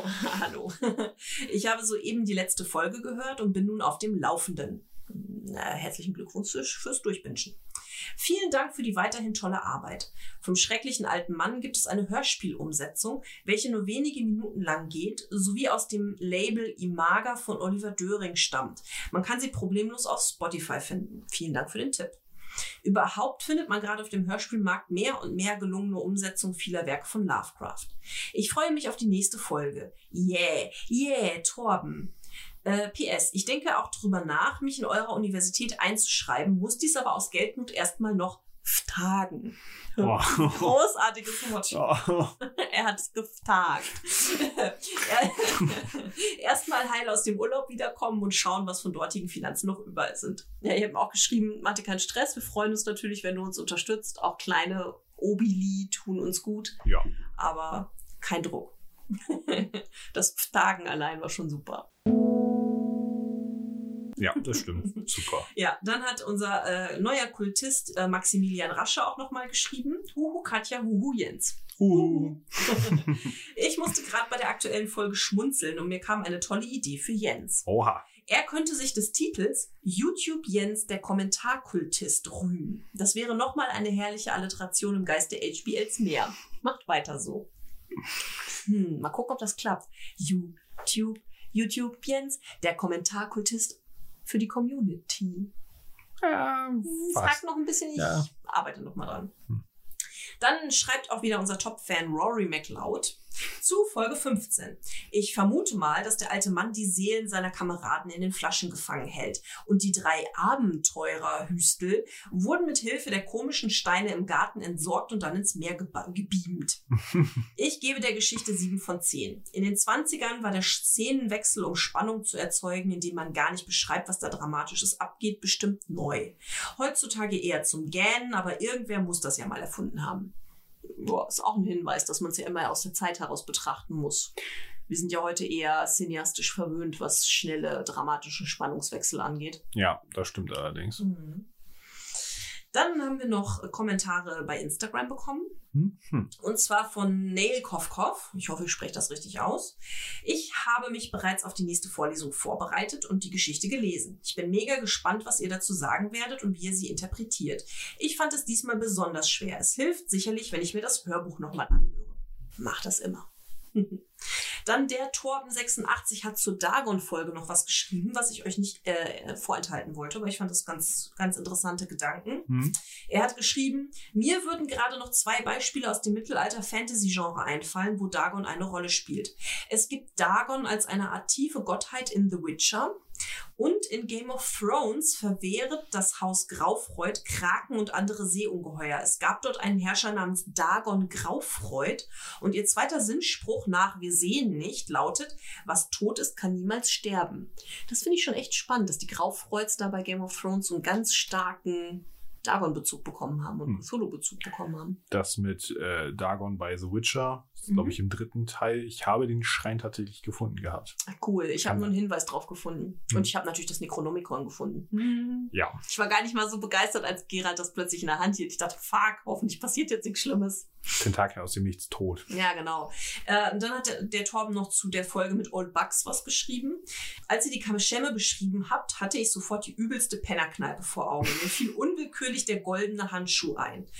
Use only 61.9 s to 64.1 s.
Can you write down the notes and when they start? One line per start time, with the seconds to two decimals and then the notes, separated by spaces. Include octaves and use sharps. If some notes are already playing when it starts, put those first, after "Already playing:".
62.06 A3 B3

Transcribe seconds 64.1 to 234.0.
ja, das stimmt. Super. Ja, dann hat unser äh, neuer Kultist äh, Maximilian Rasche auch nochmal geschrieben. Huhu Katja, huhu Jens. Uh. Ich musste gerade bei der aktuellen Folge schmunzeln und mir kam eine tolle Idee für Jens. Oha. Er könnte sich des Titels YouTube Jens der Kommentarkultist rühmen. Das wäre nochmal eine herrliche Alliteration im Geiste HBLs mehr. Macht weiter so. Hm, mal gucken, ob das klappt. YouTube, YouTube Jens, der Kommentarkultist für die Community. Ja, Fragt noch ein bisschen, ich Ja. arbeite noch mal dran. Hm. Dann schreibt auch wieder unser Top-Fan Rory McLeod zu Folge 15. Ich vermute mal, dass der alte Mann die Seelen seiner Kameraden in den Flaschen gefangen hält. Und die drei Abenteurer-Hüstel wurden mit Hilfe der komischen Steine im Garten entsorgt und dann ins Meer geba- gebeamt. Ich gebe der Geschichte 7 von 10. In den 20ern war der Szenenwechsel, um Spannung zu erzeugen, indem man gar nicht beschreibt, was da Dramatisches abgeht, bestimmt neu. Heutzutage eher zum Gähnen, aber irgendwer muss das ja mal erfunden haben. Boah, ist auch ein Hinweis, dass man es ja immer aus der Zeit heraus betrachten muss. Wir sind ja heute eher cineastisch verwöhnt, was schnelle, dramatische Spannungswechsel angeht. Ja, das stimmt allerdings. Mhm. Dann haben wir noch Kommentare bei Instagram bekommen. Hm? Hm. Und zwar von Nail Kovkov. Ich hoffe, ich spreche das richtig aus. Ich habe mich bereits auf die nächste Vorlesung vorbereitet und die Geschichte gelesen. Ich bin mega gespannt, was ihr dazu sagen werdet und wie ihr sie interpretiert. Ich fand es diesmal besonders schwer. Es hilft sicherlich, wenn ich mir das Hörbuch nochmal anhöre. Mach das immer. Dann der Torben86 hat zur Dagon-Folge noch was geschrieben, was ich euch nicht äh, vorenthalten wollte, aber ich fand das ganz, ganz interessante Gedanken. Hm? Er hat geschrieben, mir würden gerade noch zwei Beispiele aus dem Mittelalter-Fantasy-Genre einfallen, wo Dagon eine Rolle spielt. Es gibt Dagon als eine Art tiefe Gottheit in The Witcher. Und in Game of Thrones verwehret das Haus Graufreud Kraken und andere Seeungeheuer. Es gab dort einen Herrscher namens Dagon Graufreud und ihr zweiter Sinnspruch nach Wir sehen nicht lautet, was tot ist, kann niemals sterben. Das finde ich schon echt spannend, dass die Graufreuds da bei Game of Thrones so einen ganz starken Dagon-Bezug bekommen haben und Hm. Cthulhu-Bezug bekommen haben. Das mit äh, Dagon bei The Witcher, Mhm. glaube ich, im dritten Teil. Ich habe den Schrein tatsächlich gefunden gehabt. Cool, ich habe nur einen Hinweis drauf gefunden. Hm. Und ich habe natürlich das Necronomicon gefunden. Ja. Ich war gar nicht mal so begeistert, als Geralt das plötzlich in der Hand hielt. Ich dachte, fuck, hoffentlich passiert jetzt nichts Schlimmes. Tentakel aus dem Nichts tot. Ja, genau. Äh, dann hat der, der Torben noch zu der Folge mit Old Bugs was geschrieben. Als ihr die Kameshemme beschrieben habt, hatte ich sofort die übelste Pennerkneipe vor Augen. Mir fiel unwillkürlich der goldene Handschuh ein.